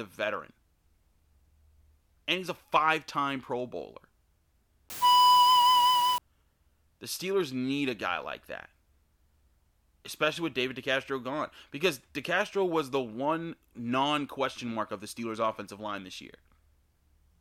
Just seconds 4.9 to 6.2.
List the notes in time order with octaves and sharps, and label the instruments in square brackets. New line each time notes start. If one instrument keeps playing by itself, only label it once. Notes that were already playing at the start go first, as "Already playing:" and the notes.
[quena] B5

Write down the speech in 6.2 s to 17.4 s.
The Steelers need a guy like that. Especially with David DeCastro gone. Because DeCastro was the one non question mark of the Steelers' offensive line this year.